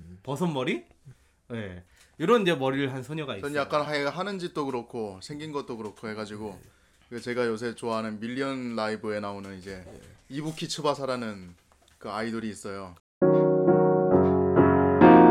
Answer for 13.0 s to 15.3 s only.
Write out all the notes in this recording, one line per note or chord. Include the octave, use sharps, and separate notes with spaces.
D#3 F#3 C#4 F#4 A#4
D#3 F#3 C#4 F#4 A#4
F#2 C#3 F#3
F#2 C#3 F#3
C3 F3 A#3 D#4 F#4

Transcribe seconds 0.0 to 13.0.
버섯 머리 예. 이런 이제 머리를 한 소녀가 있어요. 전 약간 하- 하는 짓도 그렇고 생긴 것도 그렇고 해가지고 그 제가 요새 좋아하는 밀리언 라이브에 나오는 이제 이부키 츠바사라는 그 아이돌이 있어요.